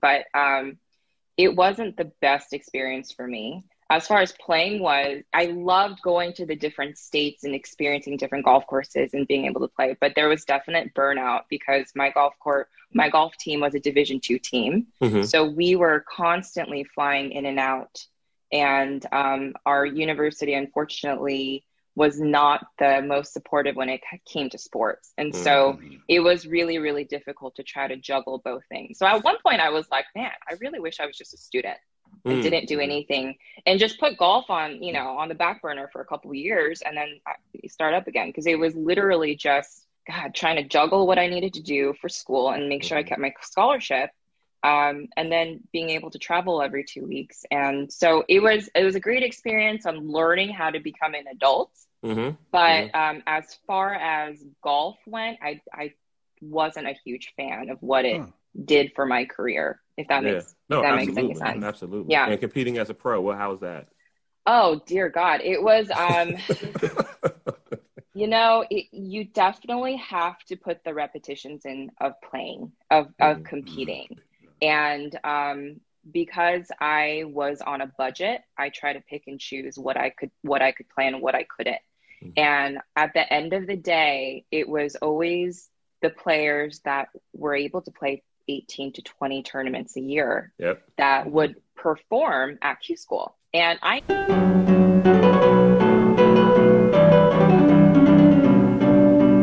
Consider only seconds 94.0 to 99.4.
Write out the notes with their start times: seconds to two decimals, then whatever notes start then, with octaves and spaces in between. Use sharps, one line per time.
94.10 G4
94.29 G2 F#3 G4
94.67 G2 F#3
95.04 G2 F#3 F#4
95.14 A4
95.23 B4
95.33 C#5
95.42 B1 A2 F#3 B4
95.80 B1 A2 F#3 A4
96.17 B1 A2 F#3 B4
96.36 B4
96.55 B1 A2 F#3
96.93 G2 E3 G3 D5
97.12 B4
97.31 G2 E3 G3 C#5
97.40 G4
97.49 F#4
97.59 D4
97.68 G2 E3 G3
97.95 C#4
98.06 G2 E3 G3 D4
98.18 D4
98.31 C#4
98.43 C#2 B2 G3
98.81 C#2 B2 G3 D4
99.20 B2 G3